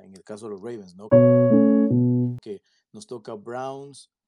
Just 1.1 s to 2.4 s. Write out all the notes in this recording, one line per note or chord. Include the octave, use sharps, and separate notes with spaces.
B2 C#5
A3 C#4
B2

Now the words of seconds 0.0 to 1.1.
en el caso de los Ravens, ¿no?